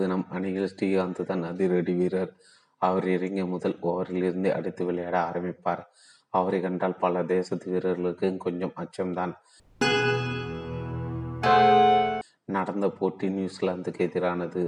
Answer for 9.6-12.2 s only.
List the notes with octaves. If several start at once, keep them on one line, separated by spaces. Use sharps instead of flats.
E2 B2 E3 B3 G#4 F#6 E7
A3 G#4 C5 F#5